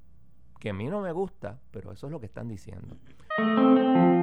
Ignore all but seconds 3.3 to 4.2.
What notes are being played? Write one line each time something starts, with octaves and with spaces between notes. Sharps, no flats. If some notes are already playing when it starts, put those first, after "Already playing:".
Already playing: D#5
A3
C4
C4
F3